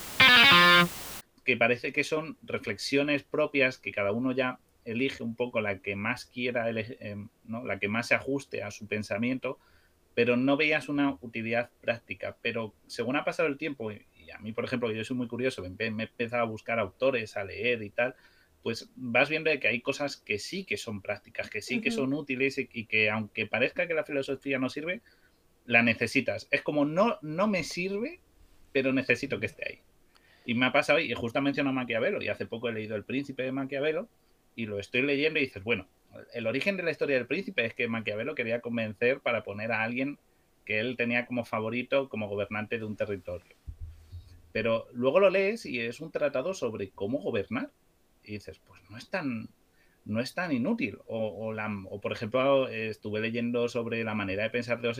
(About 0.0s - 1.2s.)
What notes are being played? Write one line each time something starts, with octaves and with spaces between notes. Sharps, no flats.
C4
B3
A#3
C#4
F3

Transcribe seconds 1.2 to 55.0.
que parece que son reflexiones propias que cada uno ya elige un poco la que más quiera, eh, ¿no? la que más se ajuste a su pensamiento, pero no veías una utilidad práctica. Pero según ha pasado el tiempo, y a mí, por ejemplo, yo soy muy curioso, me he empezado a buscar autores, a leer y tal, pues vas viendo que hay cosas que sí que son prácticas, que sí que son útiles y, y, que aunque parezca que la filosofía no sirve, la necesitas. Es como no, no me sirve, pero necesito que esté ahí. Y me ha pasado, y justo mencionado a Maquiavelo, y hace poco he leído El Príncipe de Maquiavelo, y lo estoy leyendo y dices, bueno, el origen de la historia del príncipe es que Maquiavelo quería convencer para poner a alguien que él tenía como favorito como gobernante de un territorio. Pero luego lo lees y es un tratado sobre cómo gobernar. Y dices, pues no es tan, no es tan inútil. O, o, la, o por ejemplo, estuve leyendo sobre la manera de pensar de los